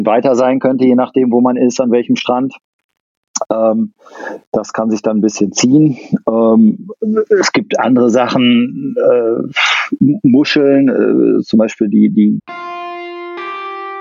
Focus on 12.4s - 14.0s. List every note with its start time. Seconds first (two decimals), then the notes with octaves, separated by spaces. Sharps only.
12.49 F4
13.37 G4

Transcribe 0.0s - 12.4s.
weiter sein könnte, je nachdem, wo man ist, an welchem Strand. Ähm, das kann sich dann ein bisschen ziehen. Ähm, es gibt andere Sachen, äh, Muscheln, äh, zum Beispiel die, die